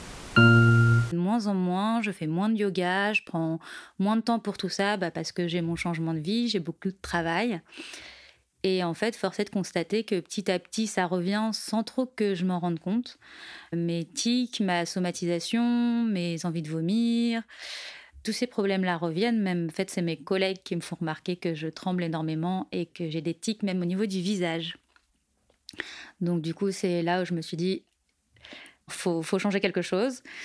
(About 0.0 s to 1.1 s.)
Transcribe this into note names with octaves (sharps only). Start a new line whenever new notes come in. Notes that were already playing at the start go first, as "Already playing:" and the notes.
A#2 F6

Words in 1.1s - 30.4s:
de moins en moins, je fais moins de yoga, je prends moins de temps pour tout ça bah, parce que j'ai mon changement de vie, j'ai beaucoup de travail. Et en fait, force est de constater que petit à petit, ça revient sans trop que je m'en rende compte. Mes tics, ma somatisation, mes envies de vomir, tous ces problèmes-là reviennent. Même, en fait, c'est mes collègues qui me font remarquer que je tremble énormément et que j'ai des tics même au niveau du visage. Donc, du coup, c'est là où je me suis dit, faut, faut changer quelque chose.